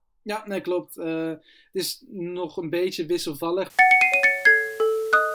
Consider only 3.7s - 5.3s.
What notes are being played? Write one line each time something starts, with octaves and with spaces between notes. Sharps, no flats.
F#5 A6 C#7
C#7
C7 D#7
C#5 D#7
A6 C#7
A4 G#6 C7
A4
D#5 D#6 F#6